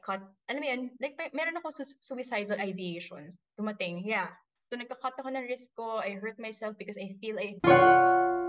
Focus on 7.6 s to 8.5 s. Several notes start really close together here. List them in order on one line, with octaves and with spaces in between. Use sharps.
F4 C#5 F#5